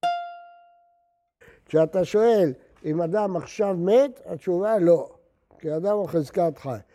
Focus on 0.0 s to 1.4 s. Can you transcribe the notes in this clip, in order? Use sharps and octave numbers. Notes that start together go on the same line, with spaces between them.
F5